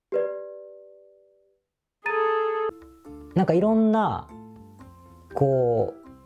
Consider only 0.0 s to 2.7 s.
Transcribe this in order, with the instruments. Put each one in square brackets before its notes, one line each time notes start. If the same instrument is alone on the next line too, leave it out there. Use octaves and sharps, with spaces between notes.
[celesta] G4 B4 D5
[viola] G#4 A4 [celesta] A#5 A6 D#7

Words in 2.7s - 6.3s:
なんかいろんなこ